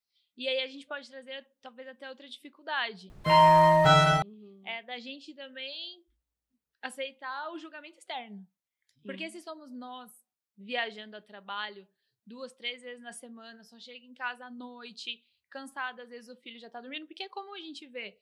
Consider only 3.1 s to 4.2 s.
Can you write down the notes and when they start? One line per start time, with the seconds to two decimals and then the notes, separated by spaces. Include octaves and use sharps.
3.26 E3 D#5 A#5 C6
3.85 D3 E5 G5 F#6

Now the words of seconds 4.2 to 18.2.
Uhum. É da gente também aceitar o julgamento externo. Porque se somos nós viajando a trabalho duas, três vezes na semana, só chega em casa à noite, cansada, às vezes o filho já tá dormindo, porque é como a gente vê.